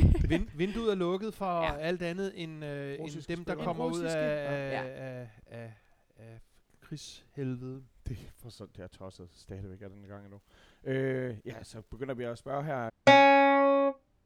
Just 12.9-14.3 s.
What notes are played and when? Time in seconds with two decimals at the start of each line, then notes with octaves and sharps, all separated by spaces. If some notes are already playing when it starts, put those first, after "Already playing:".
13.07 C#4